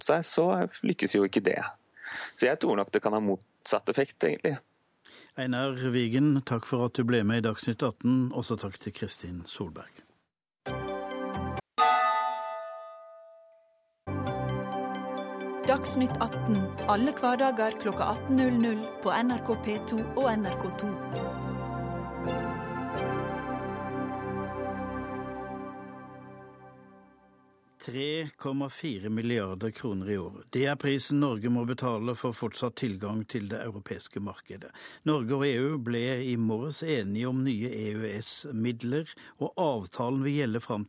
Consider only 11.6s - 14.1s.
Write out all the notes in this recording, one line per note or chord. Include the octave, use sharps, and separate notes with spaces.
E5 F#5 A5 D#6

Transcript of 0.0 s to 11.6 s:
seg, så lykkes jo ikke det. Så jeg tror nok det kan ha motsatt effekt, egentlig. Einar Wigen, takk for at du ble med i Dagsnytt 18. Også takk til Kristin Solberg.